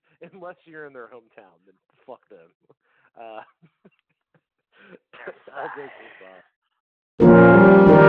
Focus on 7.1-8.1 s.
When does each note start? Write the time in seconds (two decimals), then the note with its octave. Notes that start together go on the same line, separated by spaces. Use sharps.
7.20 A#2 F3 A#3 C#4 F4 A#4
7.53 G3
7.86 D#3 G#3 D#4 G4 A#4